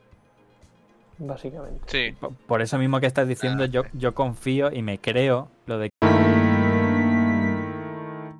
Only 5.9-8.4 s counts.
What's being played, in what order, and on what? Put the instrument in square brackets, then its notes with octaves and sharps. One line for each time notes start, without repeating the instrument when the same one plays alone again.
[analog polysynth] G2 A#3 B6 [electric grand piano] D#3 A3 E4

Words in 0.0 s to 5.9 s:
Básicamente. Sí. Por- Por eso mismo que estás diciendo, yo, yo confío y me creo lo de